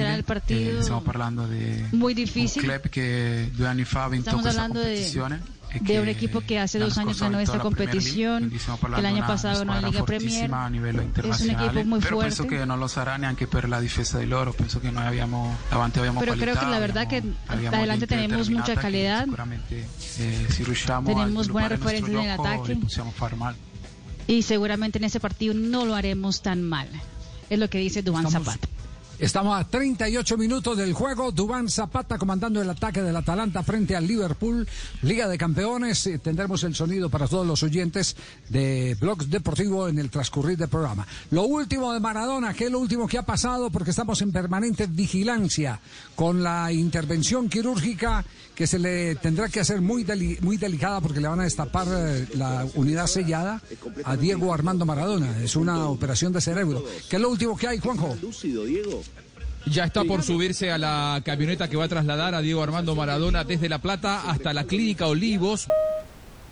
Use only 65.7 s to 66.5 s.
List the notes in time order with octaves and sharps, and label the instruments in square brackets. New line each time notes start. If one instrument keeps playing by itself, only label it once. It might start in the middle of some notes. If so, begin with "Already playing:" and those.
Already playing: [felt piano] D#5